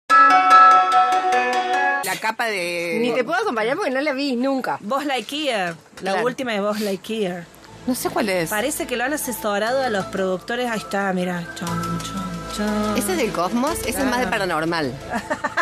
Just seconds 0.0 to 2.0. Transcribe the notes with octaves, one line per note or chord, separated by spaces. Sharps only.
C#4 E6
F#4
C#4 E6
F#4
B3
F#4
B3
F#4
C#4